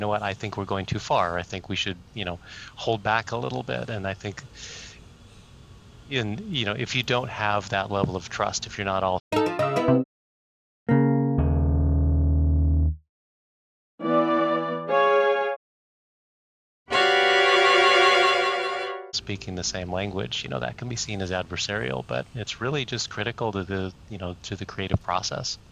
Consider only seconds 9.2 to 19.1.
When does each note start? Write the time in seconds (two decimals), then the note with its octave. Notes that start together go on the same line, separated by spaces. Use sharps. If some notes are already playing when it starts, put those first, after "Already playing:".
9.32 D#4 A4
9.46 F3
9.59 C#3 D#5 E6
9.76 B3 E4
9.88 C3
10.89 C#3 A#3
11.38 D#2 C#4
14.02 E3 B3 D5
14.87 G#4 C#5 F5 G#5
16.91 F#4 G4 B4 C#5 D5 F5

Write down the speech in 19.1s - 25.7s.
speaking the same language, you know, that can be seen as adversarial. But it's really just critical to the, you know, to the creative process.